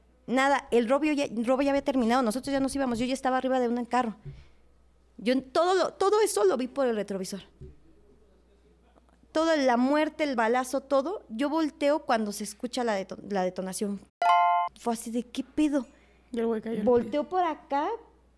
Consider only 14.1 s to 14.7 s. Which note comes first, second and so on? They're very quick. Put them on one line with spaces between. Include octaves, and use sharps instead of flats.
F5 A5 C6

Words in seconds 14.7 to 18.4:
Fue así de, ¿qué pedo? El Volteo por acá,